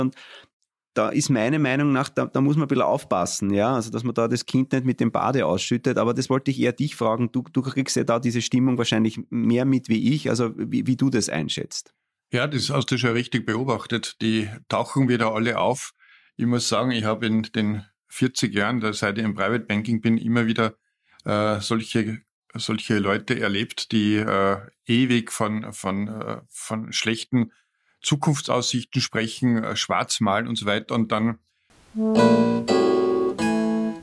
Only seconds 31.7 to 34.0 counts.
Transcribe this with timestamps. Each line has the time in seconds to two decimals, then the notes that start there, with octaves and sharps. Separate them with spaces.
31.95 A3
32.15 A#1 A#2 B4
32.68 C2 A2 F#4 E5
33.39 E3 A3 G#5